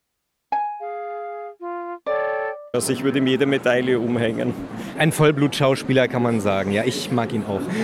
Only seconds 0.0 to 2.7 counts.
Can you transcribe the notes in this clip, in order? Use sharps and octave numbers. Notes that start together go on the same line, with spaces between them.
G#5
G#4 F5
F4
A4 C#5 D5 G5